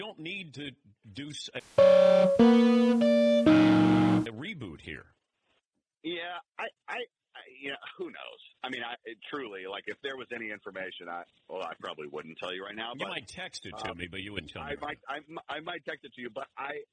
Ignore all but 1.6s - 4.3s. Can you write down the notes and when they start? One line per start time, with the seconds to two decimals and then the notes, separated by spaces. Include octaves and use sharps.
1.79 F#3 C#5 D5
2.39 A#3 B4 F#5
3.01 D5
3.46 F#2 A#2 D#4